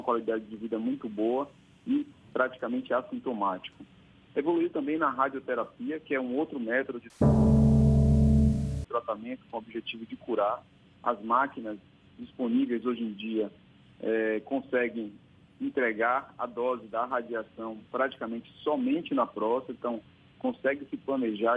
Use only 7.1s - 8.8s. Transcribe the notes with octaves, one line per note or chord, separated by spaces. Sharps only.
D1 C#3 G3 A3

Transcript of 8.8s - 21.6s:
tratamento com o objetivo de curar. As máquinas disponíveis hoje em dia é, conseguem entregar a dose da radiação praticamente somente na próstata, então consegue se planejar